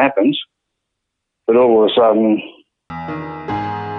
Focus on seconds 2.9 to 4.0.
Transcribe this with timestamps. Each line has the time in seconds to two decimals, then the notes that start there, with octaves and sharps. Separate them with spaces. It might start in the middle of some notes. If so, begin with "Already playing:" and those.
Already playing: E2
3.08 D#3
3.48 G#2 G#4